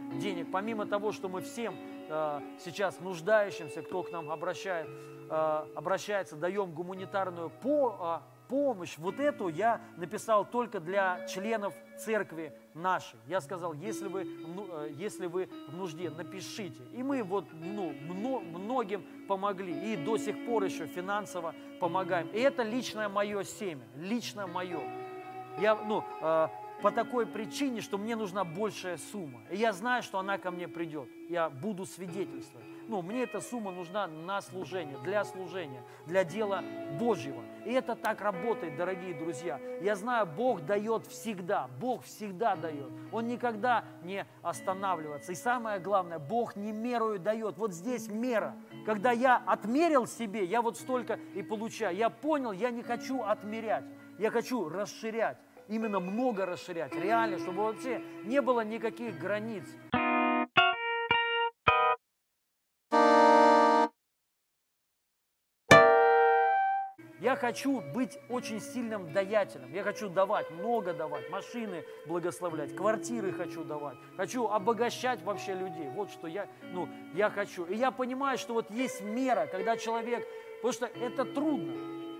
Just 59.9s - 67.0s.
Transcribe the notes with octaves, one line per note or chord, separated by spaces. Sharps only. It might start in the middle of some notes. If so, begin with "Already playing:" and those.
B3 D#4 F4
F#4 F5
A#4
A#4 A#5
A#4 B4 D#5 F#5 G5
A#3 D4 D#4 D5
A#4 D5 E5 G5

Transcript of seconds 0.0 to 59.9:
денег. Помимо того, что мы всем э, сейчас нуждающимся, кто к нам обращает, э, обращается, даем гуманитарную по, э, помощь, вот эту я написал только для членов церкви нашей. Я сказал, если вы, э, если вы в нужде, напишите. И мы вот ну, многим помогли. И до сих пор еще финансово помогаем. И это личное мое семя, лично мое. Я, ну, э, по такой причине, что мне нужна большая сумма. И я знаю, что она ко мне придет. Я буду свидетельствовать. Ну, мне эта сумма нужна на служение, для служения, для дела Божьего. И это так работает, дорогие друзья. Я знаю, Бог дает всегда. Бог всегда дает. Он никогда не останавливается. И самое главное, Бог не мерою дает. Вот здесь мера. Когда я отмерил себе, я вот столько и получаю. Я понял, я не хочу отмерять. Я хочу расширять именно много расширять, реально, чтобы вообще не было никаких границ.